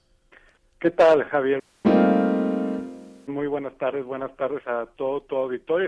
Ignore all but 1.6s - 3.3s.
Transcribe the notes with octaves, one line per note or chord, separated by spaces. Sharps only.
G3 A3 A#3 C4 D#4 F4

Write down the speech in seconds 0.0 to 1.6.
¿Qué tal, Javier?